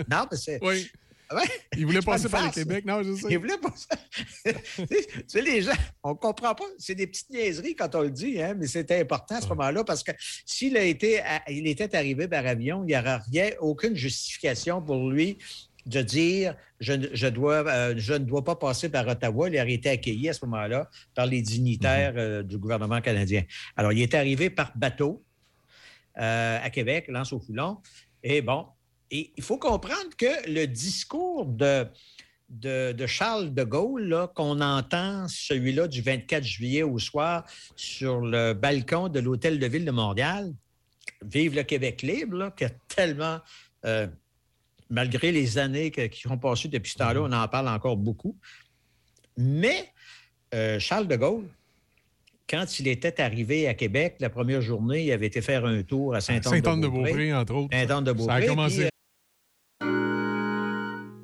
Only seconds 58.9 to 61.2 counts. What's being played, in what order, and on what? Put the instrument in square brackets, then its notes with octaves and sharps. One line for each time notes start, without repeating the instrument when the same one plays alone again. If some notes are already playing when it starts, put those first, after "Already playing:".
[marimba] A#2 E4 F#4 [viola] G#3 [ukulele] D4 [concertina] A#4 F#6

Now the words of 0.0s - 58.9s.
non, mais c'est. Oui. Il voulait passer par le Québec, non, je sais. Il voulait passer. tu sais, les gens, on ne comprend pas. C'est des petites niaiseries quand on le dit, hein, mais c'était important à ce moment-là parce que s'il était, il était arrivé par avion, il n'y aurait rien, aucune justification pour lui de dire je, dois, euh, je ne dois pas passer par Ottawa. Il aurait été accueilli à ce moment-là par les dignitaires mm-hmm. euh, du gouvernement canadien. Alors, il est arrivé par bateau euh, à Québec, lance au foulon. Et bon, et il faut comprendre que le discours de, de, Charles de Gaulle, qu'on entend, celui-là du 24 juillet au soir, sur le balcon de l'Hôtel de Ville de Montréal, Vive le Québec libre, qui a tellement, euh, malgré les années qui ont passé depuis ce temps-là, on en parle encore beaucoup. Mais euh, Charles de Gaulle, quand il était arrivé à Québec, la première journée, il avait été faire un tour à Saint-Anne-de-Beaupré. entre autres. Saint-Anne-de-Beaupré. Ça a commencé là.